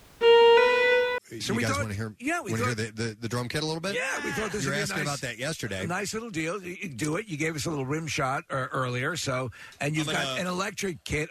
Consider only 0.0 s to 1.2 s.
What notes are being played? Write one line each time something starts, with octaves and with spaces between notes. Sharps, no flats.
A#4
B4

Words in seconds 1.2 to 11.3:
So you we guys thought- want to hear? yeah, we want to hear thought- the, the the drum kit a little bit? Yeah, we thought this you would were be a asking nice- about that yesterday. A nice little deal. You you do it. You gave us a little rim shot uh, earlier. So, and you've I'm got gonna- an electric kit.